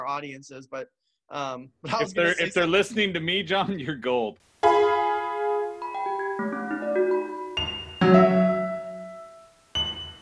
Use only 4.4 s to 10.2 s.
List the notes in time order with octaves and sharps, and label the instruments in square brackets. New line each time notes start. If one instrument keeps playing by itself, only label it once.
[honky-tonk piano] F4 G#4 B5
[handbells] B5
G5
G4
G#6
A3
C#4
D#4
D5
F#4
B5
[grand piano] F7
F#3
E5
F#7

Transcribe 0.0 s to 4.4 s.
audience is, but um, but I was If they're if they're listening to me, John, you're gold.